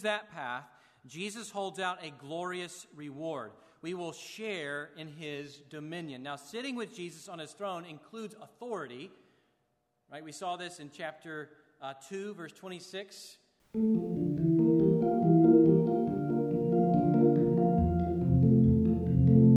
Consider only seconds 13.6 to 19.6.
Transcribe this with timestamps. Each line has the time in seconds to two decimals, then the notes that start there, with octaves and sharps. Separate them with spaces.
13.74 A3
13.95 F3
14.17 D3
14.38 E3
14.59 A#3
14.80 G3
15.02 F4
15.23 E3
15.44 A#3
15.66 G3
15.87 F4
16.08 D3
16.30 A#3
16.51 F3
16.72 F4
16.94 D3
17.14 A#3
17.36 F3
17.58 F4
17.78 E2
18.00 F3
18.21 C3
18.43 A3
18.64 E2
18.85 F3
19.07 C3
19.27 A3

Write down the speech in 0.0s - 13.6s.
that path, Jesus holds out a glorious reward. We will share in his dominion. Now, sitting with Jesus on his throne includes authority. Right? We saw this in chapter uh, 2, verse 26,